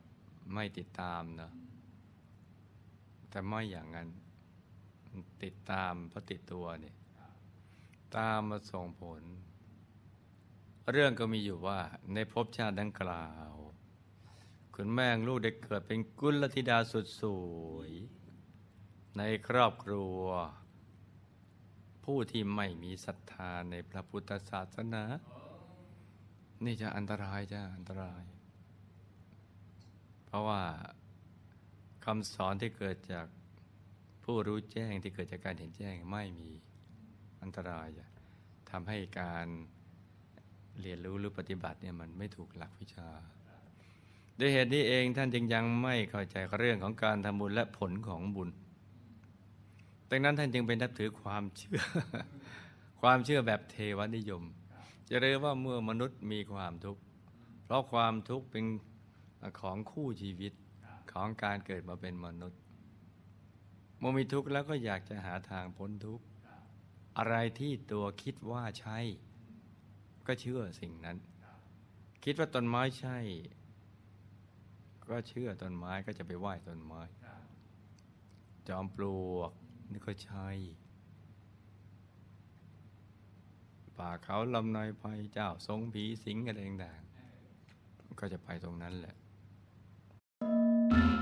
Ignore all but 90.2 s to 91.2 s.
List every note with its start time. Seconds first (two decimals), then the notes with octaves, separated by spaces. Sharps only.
90.41 A#3 D#5
90.91 E2 A3 B3 E6 F6 A6